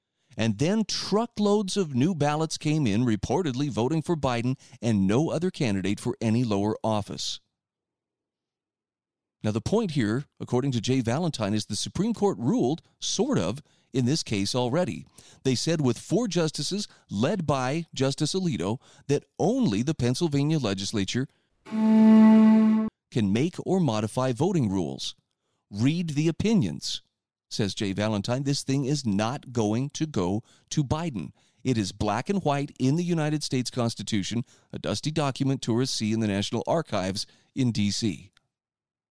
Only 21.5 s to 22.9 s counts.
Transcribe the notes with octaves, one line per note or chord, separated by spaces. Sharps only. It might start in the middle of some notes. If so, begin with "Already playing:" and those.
A3